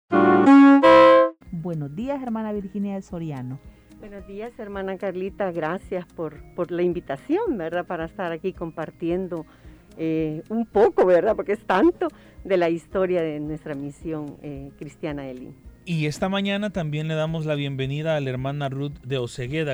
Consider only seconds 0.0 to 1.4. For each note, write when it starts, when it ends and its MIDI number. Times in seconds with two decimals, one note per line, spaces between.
0.12 0.42 45
0.12 0.42 55
0.12 0.42 62
0.12 0.42 65
0.12 0.42 66
0.47 0.76 61
0.83 1.25 64
0.83 1.25 72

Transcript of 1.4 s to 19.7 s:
Buenos días, hermana Virginia del Soriano. Buenos días, hermana Carlita. Gracias por, por la invitación, ¿verdad? Para estar aquí compartiendo eh, un poco, ¿verdad? Porque es tanto de la historia de nuestra misión eh, cristiana Eli. Y esta mañana también le damos la bienvenida a la hermana Ruth de Ocegueda.